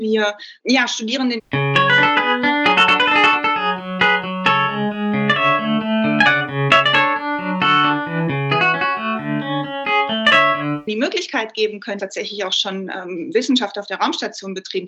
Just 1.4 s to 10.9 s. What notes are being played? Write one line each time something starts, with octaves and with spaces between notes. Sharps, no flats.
C#3
F#3 C#5
B4
D4
A4
B3 G#4 B4
D4
F#3 G#4
F#4 A4
D4 F#4 A4
B4
A4
D4 G#4
F#4 A4
D4
A4
F#3 G#4
F#3
F#3 G#4 B4
F#3
C#3 A4 C#5
G#3
G#3
C#3
D5
D3 C#5 E5
A3
A3
D3
G#5
C#3 D5 F#5
C#3
C#3 C#5 E5
D5
D4 A4 C#5
D4
F#3
D3 F#4 A4
D4
E3
C#3
E3 G#4
F#4
C#4
F#4
A3
D3
C#4
C#4
C#4 G#4
A3
D5
D3 C#5 E5
D3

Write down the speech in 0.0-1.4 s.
wir ja, Studierenden